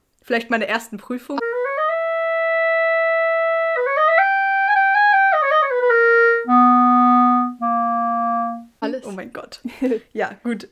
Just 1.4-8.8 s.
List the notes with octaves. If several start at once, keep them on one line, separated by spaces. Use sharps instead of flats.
A#4
B4
C#5
D#5
E5
B4
C#5
D#5
E5
G5
G#5
G5
G#5
G5
D#5
C#5
D#5
C#5
B4
B4
A#4
B3
A#3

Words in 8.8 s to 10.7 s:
Alles. Oh mein Gott. Ja, gut.